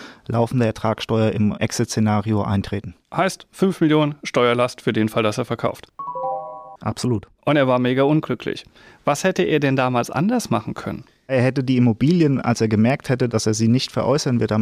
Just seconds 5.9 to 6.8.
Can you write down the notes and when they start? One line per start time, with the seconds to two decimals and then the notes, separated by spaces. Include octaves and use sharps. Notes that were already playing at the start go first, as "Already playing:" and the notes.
5.99 C#6
6.07 B5
6.15 C5
6.23 G5
6.31 D#5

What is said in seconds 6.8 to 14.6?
Absolut. Und er war mega unglücklich. Was hätte er denn damals anders machen können? Er hätte die Immobilien, als er gemerkt hätte, dass er sie nicht veräußern wird am